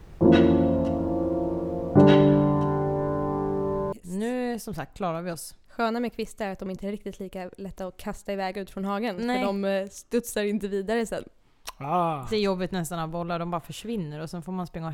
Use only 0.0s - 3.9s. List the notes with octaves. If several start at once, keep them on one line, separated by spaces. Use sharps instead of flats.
F2 E3 A#3 C#4 F4
D3 G3 D4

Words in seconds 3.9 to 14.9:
nu som sagt klarar vi oss. Sköna med kvistar är att de inte är riktigt lika lätta att kasta iväg ut från hagen. Nej. För de eh, studsar inte vidare sen. Ah. Det är jobbigt nästan att bollar, de bara försvinner och sen får man springa och